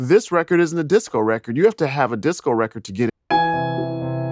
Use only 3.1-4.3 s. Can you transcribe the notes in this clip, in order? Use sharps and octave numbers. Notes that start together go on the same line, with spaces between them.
E3 G#5
C3
E3
C3